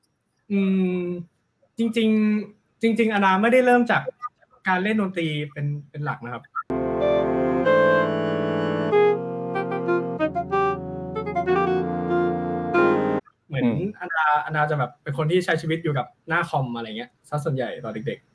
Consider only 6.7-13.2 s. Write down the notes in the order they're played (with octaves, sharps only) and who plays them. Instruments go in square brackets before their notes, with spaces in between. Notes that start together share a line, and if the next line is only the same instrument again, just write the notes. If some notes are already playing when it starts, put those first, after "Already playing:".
Already playing: [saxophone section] D2 C3 F3 A3 C4
D5
G#2 E3 A3 D4 C5
C3 F3 A#3 G#4
G4
G4
F4
E2 C#3 F#3 D#4
F4
G4
A4
G#4
F4
F2 D3 F3 A#3 F#4
G4
F#4
F4
G2 D#3 G#3 C4 F4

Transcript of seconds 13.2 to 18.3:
เหมือนอนาอนาจะแบบเป็นคนที่ใช้ชีวิตอยู่กับหน้าคอมอะไรเงี้ยซะส่วนใหญ่ตอนเด็ก